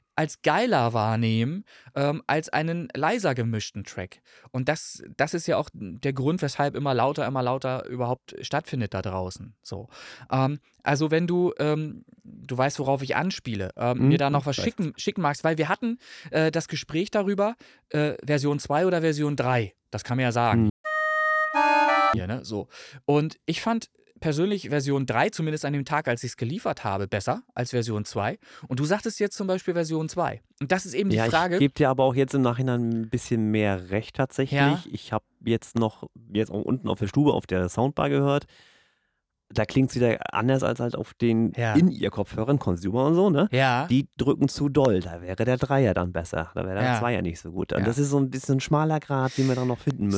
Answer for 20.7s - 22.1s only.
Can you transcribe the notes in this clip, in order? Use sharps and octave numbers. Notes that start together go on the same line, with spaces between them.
D#5
D4 D#4 G#5
D5 E5 G5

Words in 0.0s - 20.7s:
als geiler wahrnehmen ähm, als einen leiser gemischten Track. Und das, das ist ja auch der Grund, weshalb immer lauter, immer lauter überhaupt stattfindet da draußen. So. Ähm, also wenn du, ähm, du weißt, worauf ich anspiele, mhm, mir da noch was schicken, schicken magst, weil wir hatten äh, das Gespräch darüber, äh, Version 2 oder Version 3. Das kann man ja sagen mhm.